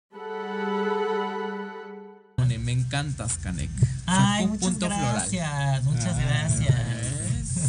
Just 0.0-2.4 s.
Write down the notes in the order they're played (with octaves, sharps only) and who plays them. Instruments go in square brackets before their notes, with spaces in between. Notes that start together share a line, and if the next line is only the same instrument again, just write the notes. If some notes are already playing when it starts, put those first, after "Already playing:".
[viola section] G3 G#4 A4 F#5 B5